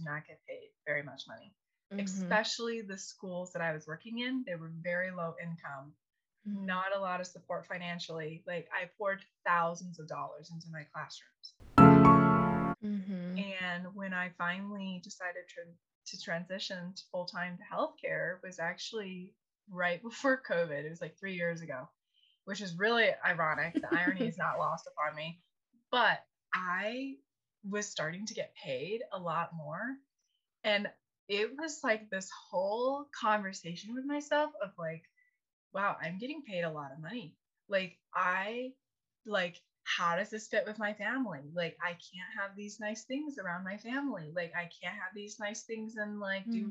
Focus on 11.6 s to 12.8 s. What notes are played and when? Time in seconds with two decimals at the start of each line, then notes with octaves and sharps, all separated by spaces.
11.78 C#3 F3 A3 E6
12.05 C#6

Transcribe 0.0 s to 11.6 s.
not get paid very much money Mhm. especially the schools that i was working in they were very low income not a lot of support financially like i poured thousands of dollars into my classrooms